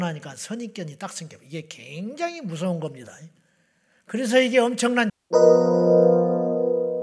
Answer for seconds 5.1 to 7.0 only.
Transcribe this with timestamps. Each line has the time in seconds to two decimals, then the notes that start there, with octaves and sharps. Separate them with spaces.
5.33 F3 B3 A#4 B4 D#5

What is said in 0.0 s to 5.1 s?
나니까 선입견이 딱 생겨. 이게 굉장히 무서운 겁니다. 그래서 이게 엄청난